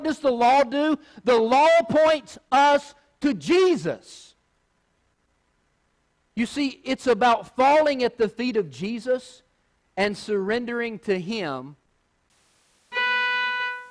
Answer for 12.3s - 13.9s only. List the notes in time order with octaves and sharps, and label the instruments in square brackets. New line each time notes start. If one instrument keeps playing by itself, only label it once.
[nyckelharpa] B4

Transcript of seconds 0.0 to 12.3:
does the law do? The law points us to Jesus. You see, it's about falling at the feet of Jesus and surrendering to Him